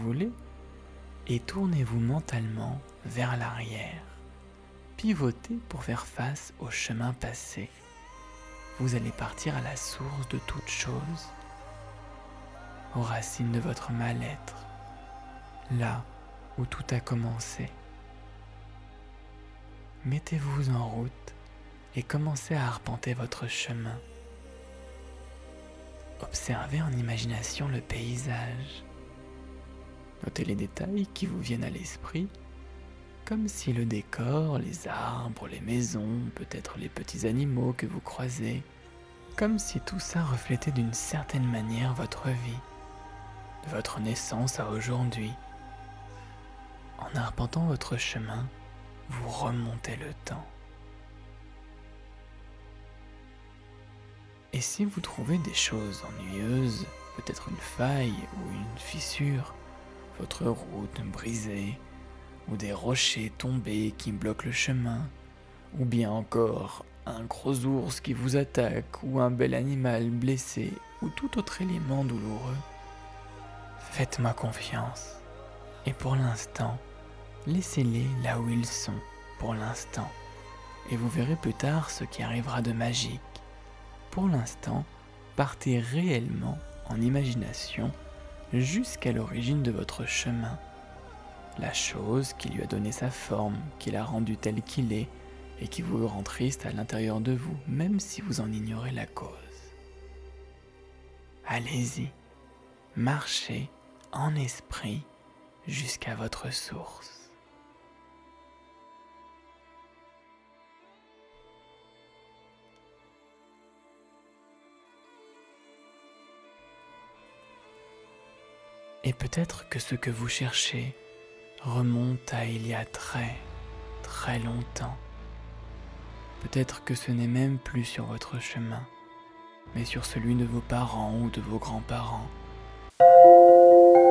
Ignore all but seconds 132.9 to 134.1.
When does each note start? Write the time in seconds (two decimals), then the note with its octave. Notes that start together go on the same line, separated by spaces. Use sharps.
133.00 C5 F5
133.24 F4
133.48 C5
133.71 F4
133.95 C5 G5